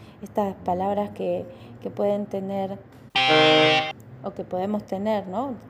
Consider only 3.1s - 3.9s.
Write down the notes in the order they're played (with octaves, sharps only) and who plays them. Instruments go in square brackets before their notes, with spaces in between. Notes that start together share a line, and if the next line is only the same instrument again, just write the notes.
[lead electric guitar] C4 G4
[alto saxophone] D#3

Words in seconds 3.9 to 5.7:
o que podemos tener, ¿no?